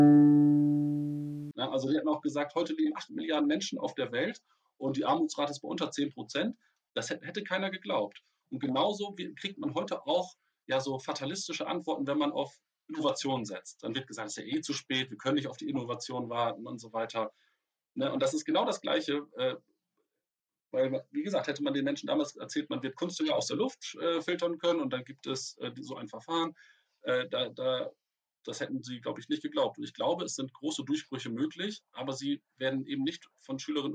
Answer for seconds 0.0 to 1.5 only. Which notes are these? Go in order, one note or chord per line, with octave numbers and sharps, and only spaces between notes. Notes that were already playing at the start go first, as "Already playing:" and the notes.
Already playing: D3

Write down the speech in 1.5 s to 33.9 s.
Ne? Also die hätten auch gesagt, heute leben 8 Milliarden Menschen auf der Welt und die Armutsrate ist bei unter 10 Prozent. Das hätte keiner geglaubt. Und genauso kriegt man heute auch ja so fatalistische Antworten, wenn man auf Innovation setzt. Dann wird gesagt, es ist ja eh zu spät, wir können nicht auf die Innovation warten und so weiter. Ne? Und das ist genau das Gleiche äh, weil, wie gesagt, hätte man den Menschen damals erzählt, man wird Kunstdünger aus der Luft äh, filtern können und dann gibt es äh, so ein Verfahren, äh, da, da, das hätten sie, glaube ich, nicht geglaubt. Und ich glaube, es sind große Durchbrüche möglich, aber sie werden eben nicht von Schülerinnen